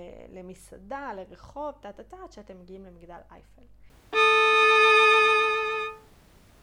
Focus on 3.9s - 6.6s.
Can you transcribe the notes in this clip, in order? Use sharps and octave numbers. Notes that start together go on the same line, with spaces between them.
A4 D#6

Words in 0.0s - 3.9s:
למסעדה, לרחוב, טה-טה-טה, עד שאתם מגיעים למגדל אייפל.